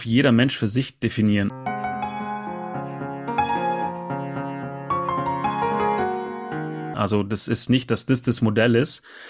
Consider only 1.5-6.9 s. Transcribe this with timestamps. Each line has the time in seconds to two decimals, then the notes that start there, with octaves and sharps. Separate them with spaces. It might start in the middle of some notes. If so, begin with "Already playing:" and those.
Already playing: C3
1.66 G#3 F#5
1.84 F#5
1.93 G#3
2.02 G#5
2.20 G#3
2.47 F3
2.74 C#3
3.01 C#3
3.28 A#3 A#5
3.38 G#5
3.49 A#5
3.55 F3
3.82 F3
4.10 C#3
4.36 C#3
4.63 C#3
4.90 F3 C#6
5.09 C6
5.17 C#3
5.26 A#5
5.44 G#3 G#5
5.62 A#4
5.71 G#3
5.80 G#4
5.98 A#3 F#4
6.26 A#3
6.52 D#3